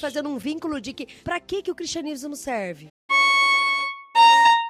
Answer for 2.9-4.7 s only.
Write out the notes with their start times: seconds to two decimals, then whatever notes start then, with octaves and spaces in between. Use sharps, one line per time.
3.11 C#6
4.16 A#5